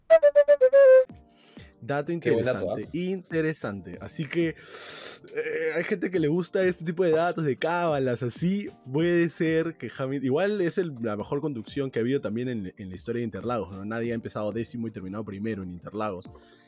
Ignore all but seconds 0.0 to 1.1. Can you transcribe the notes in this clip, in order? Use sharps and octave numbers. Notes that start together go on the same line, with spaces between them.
E5
D5
D5
D5
C5
C#5
C5